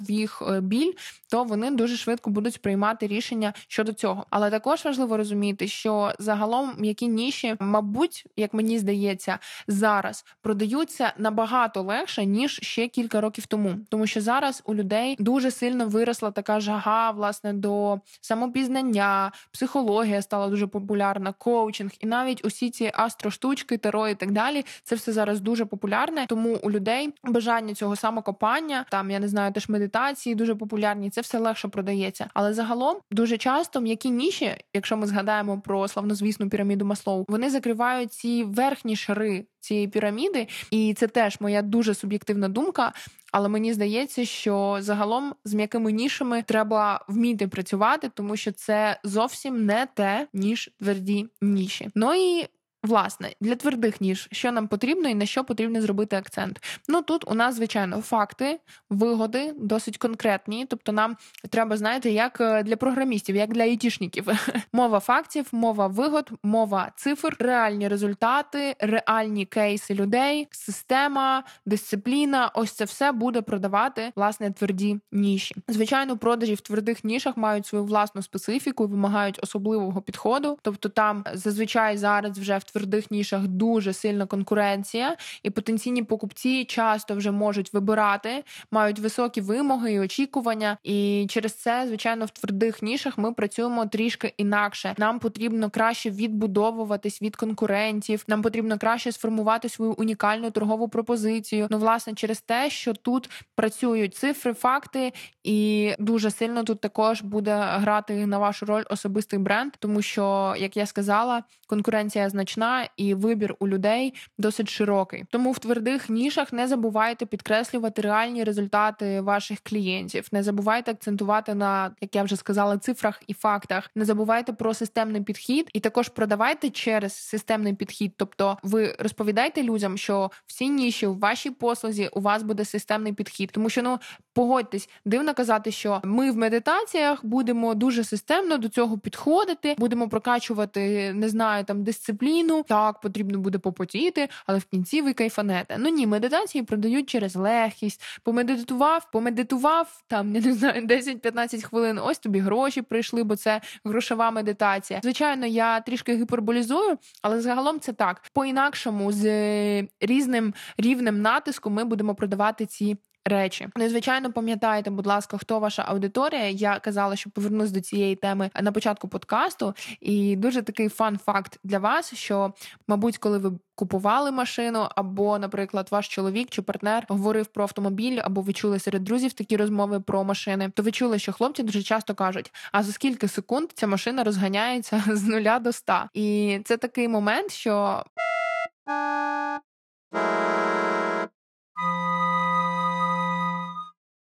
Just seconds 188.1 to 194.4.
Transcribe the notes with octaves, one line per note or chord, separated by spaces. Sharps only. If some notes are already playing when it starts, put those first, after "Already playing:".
E5 F5
D4 G#5
F#3 G#3 A3 E4 G#4 A#4
F3 B5 D#6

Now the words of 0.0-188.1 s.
в їх е, біль, то вони дуже швидко будуть приймати рішення щодо цього. Але також важливо розуміти, що загалом м'які ніші, мабуть, як мені здається, зараз продаються набагато легше ніж ще кілька років тому, тому що зараз у людей дуже сильно виросла така жага, власне, до самопізнання, психологія стала дуже популярна, коучинг, і навіть усі ці астроштучки, таро і так далі. Це все зараз дуже популярне. Тому у людей бажання цього самокопання, там я не знаю, теж медитації дуже популярні. Це все легше продається. Але загалом дуже часто м'які ніші, якщо ми згадаємо про славнозвісну піраміду Маслоу, вони закривають ці верх верхні шари цієї піраміди, і це теж моя дуже суб'єктивна думка. Але мені здається, що загалом з м'якими нішами треба вміти працювати, тому що це зовсім не те, ніж тверді ніші. Ну і Власне, для твердих ніж, що нам потрібно і на що потрібно зробити акцент. Ну тут у нас, звичайно, факти, вигоди досить конкретні. Тобто, нам треба, знаєте, як е, для програмістів, як для айтішників. Мова фактів, мова вигод, мова цифр, реальні результати, реальні кейси людей, система, дисципліна. Ось це все буде продавати власне тверді ніші. Звичайно, продажі в твердих нішах мають свою власну специфіку, вимагають особливого підходу. Тобто, там зазвичай зараз вже в твердих нішах дуже сильна конкуренція, і потенційні покупці часто вже можуть вибирати, мають високі вимоги і очікування. І через це, звичайно, в твердих нішах ми працюємо трішки інакше. Нам потрібно краще відбудовуватись від конкурентів. Нам потрібно краще сформувати свою унікальну торгову пропозицію. Ну, власне, через те, що тут працюють цифри, факти, і дуже сильно тут також буде грати на вашу роль особистий бренд, тому що, як я сказала, конкуренція значна зручна і вибір у людей досить широкий. Тому в твердих нішах не забувайте підкреслювати реальні результати ваших клієнтів. Не забувайте акцентувати на, як я вже сказала, цифрах і фактах. Не забувайте про системний підхід, і також продавайте через системний підхід. Тобто, ви розповідаєте людям, що всі ніші в вашій послузі у вас буде системний підхід, тому що ну погодьтесь, дивно казати, що ми в медитаціях будемо дуже системно до цього підходити, будемо прокачувати, не знаю, там дисципліну годину. Так, потрібно буде попотіти, але в кінці ви кайфанете. Ну ні, медитації продають через легкість. Помедитував, помедитував там, не знаю, 10-15 хвилин. Ось тобі гроші прийшли, бо це грошова медитація. Звичайно, я трішки гіперболізую, але загалом це так. По-інакшому, з різним рівнем натиску ми будемо продавати ці речі. Незвичайно пам'ятаєте, пам'ятайте, будь ласка, хто ваша аудиторія. Я казала, що повернусь до цієї теми на початку подкасту, і дуже такий фан-факт для вас, що, мабуть, коли ви купували машину, або, наприклад, ваш чоловік чи партнер говорив про автомобіль, або ви чули серед друзів такі розмови про машини, то ви чули, що хлопці дуже часто кажуть: а за скільки секунд ця машина розганяється з нуля до ста? І це такий момент, що